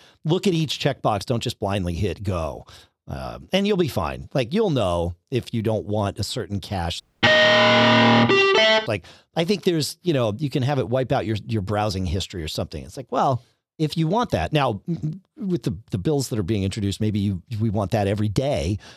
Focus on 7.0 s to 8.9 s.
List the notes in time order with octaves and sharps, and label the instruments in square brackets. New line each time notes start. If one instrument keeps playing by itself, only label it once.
[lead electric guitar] A#2 D#5
G4
A4 E5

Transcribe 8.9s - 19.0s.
Like I think there's, you know, you can have it wipe out your your browsing history or something. It's like, well, if you want that now, with the the bills that are being introduced, maybe you we want that every day.